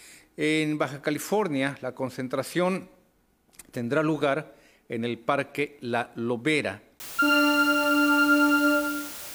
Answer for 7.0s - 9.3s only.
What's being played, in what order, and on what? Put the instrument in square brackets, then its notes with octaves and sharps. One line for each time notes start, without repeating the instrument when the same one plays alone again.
[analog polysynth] D4 F6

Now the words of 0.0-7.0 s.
En Baja California, la concentración tendrá lugar en el Parque La Lobera,